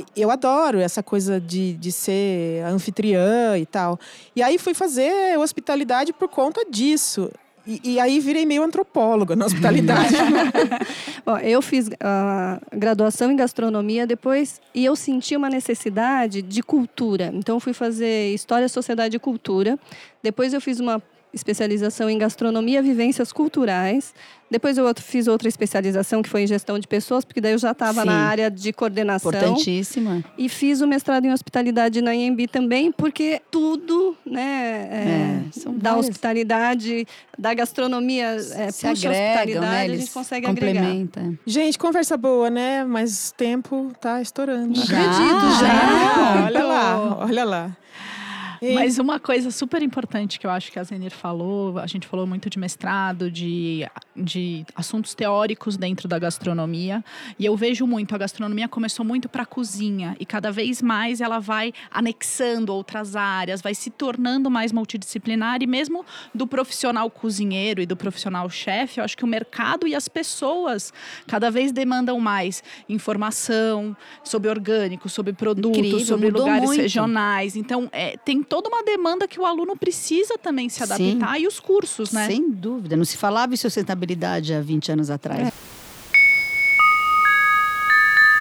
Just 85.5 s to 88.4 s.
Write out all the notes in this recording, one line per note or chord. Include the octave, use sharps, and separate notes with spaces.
C#7
D#6
G#6
A6
A6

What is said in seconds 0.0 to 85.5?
eu adoro essa coisa de, de ser anfitriã e tal. E aí fui fazer hospitalidade por conta disso. E, e aí virei meio antropóloga na hospitalidade. Bom, eu fiz a graduação em gastronomia depois e eu senti uma necessidade de cultura. Então, fui fazer História, Sociedade e Cultura. Depois, eu fiz uma especialização em gastronomia, vivências culturais. Depois eu fiz outra especialização que foi em gestão de pessoas, porque daí eu já estava na área de coordenação. Importantíssima. E fiz o mestrado em hospitalidade na IMB também, porque tudo, né, é, é, da várias... hospitalidade, da gastronomia, é, se puxa agregam, hospitalidade, né? a gente consegue complementa. agregar. Gente, conversa boa, né? Mas o tempo tá estourando. Já? Acredito, já. já. Olha lá, olha lá. Mas uma coisa super importante que eu acho que a Zenir falou, a gente falou muito de mestrado, de, de assuntos teóricos dentro da gastronomia. E eu vejo muito, a gastronomia começou muito para a cozinha. E cada vez mais ela vai anexando outras áreas, vai se tornando mais multidisciplinar. E mesmo do profissional cozinheiro e do profissional chefe, eu acho que o mercado e as pessoas cada vez demandam mais informação sobre orgânico, sobre produtos, Incrível, sobre lugares muito. regionais. Então, é, tem toda uma demanda que o aluno precisa também se adaptar Sim. e os cursos, né? Sem dúvida. Não se falava em sustentabilidade há 20 anos atrás.